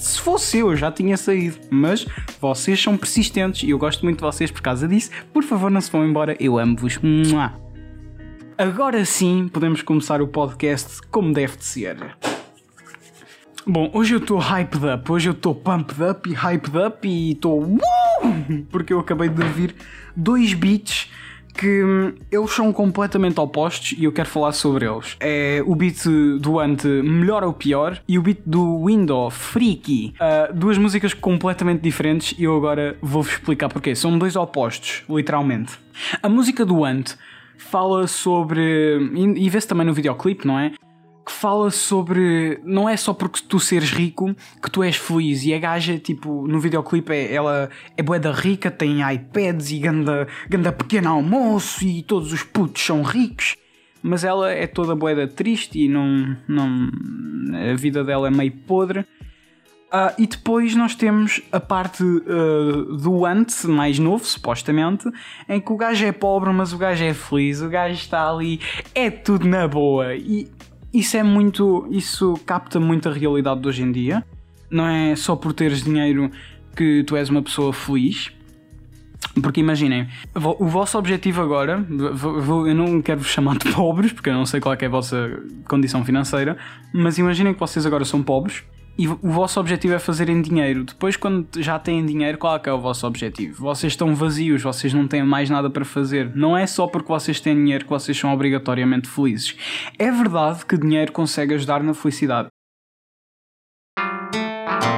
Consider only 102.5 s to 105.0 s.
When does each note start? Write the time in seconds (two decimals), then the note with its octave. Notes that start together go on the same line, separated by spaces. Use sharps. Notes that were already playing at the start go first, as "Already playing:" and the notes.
103.97 F#3 G3 F4
104.33 A3
104.67 E3 F#3 G3
104.81 A#2 C4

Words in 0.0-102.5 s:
Se fosse eu, já tinha saído. Mas vocês são persistentes e eu gosto muito de vocês por causa disso. Por favor, não se vão embora, eu amo-vos. Agora sim, podemos começar o podcast como deve de ser. Bom, hoje eu estou hyped up, hoje eu estou pumped up e hyped up e estou uh! porque eu acabei de ouvir dois beats que hum, eles são completamente opostos e eu quero falar sobre eles. É o beat do Ante Melhor ou Pior e o beat do Window Freaky. Ah, duas músicas completamente diferentes e eu agora vou-vos explicar porquê. São dois opostos, literalmente. A música do Ante fala sobre. E, e vê-se também no videoclipe, não é? Que fala sobre. Não é só porque tu seres rico que tu és feliz. E a gaja, tipo, no videoclipe, é, ela é bué da rica, tem iPads e ganda, ganda pequeno almoço e todos os putos são ricos. Mas ela é toda boeda triste e não, não. A vida dela é meio podre. Ah, e depois nós temos a parte ah, do antes, mais novo, supostamente, em que o gajo é pobre, mas o gajo é feliz, o gajo está ali, é tudo na boa. E isso é muito. Isso capta muito a realidade de hoje em dia. Não é só por teres dinheiro que tu és uma pessoa feliz. Porque imaginem, o vosso objetivo agora, eu não quero vos chamar de pobres, porque eu não sei qual é, é a vossa condição financeira, mas imaginem que vocês agora são pobres e o vosso objetivo é fazerem dinheiro. Depois, quando já têm dinheiro, qual é que é o vosso objetivo? Vocês estão vazios, vocês não têm mais nada para fazer. Não é só porque vocês têm dinheiro que vocês são obrigatoriamente felizes. É verdade que dinheiro consegue ajudar na felicidade.